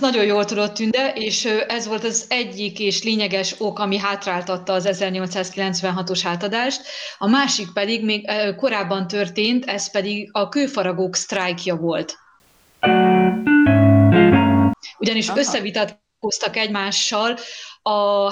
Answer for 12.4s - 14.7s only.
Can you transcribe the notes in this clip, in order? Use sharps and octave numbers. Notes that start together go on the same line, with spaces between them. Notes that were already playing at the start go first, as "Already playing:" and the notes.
F#3 A3 F#4 A4 D5 F#5
D4
G#2 C#4 E5
F3 G#3 F4
G2 A3 C#4 D#4 F5 A#5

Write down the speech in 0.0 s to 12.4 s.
nagyon jól tudott Tünde, és ez volt az egyik és lényeges ok, ami hátráltatta az 1896-os átadást. A másik pedig még korábban történt, ez pedig a kőfaragók sztrájkja volt.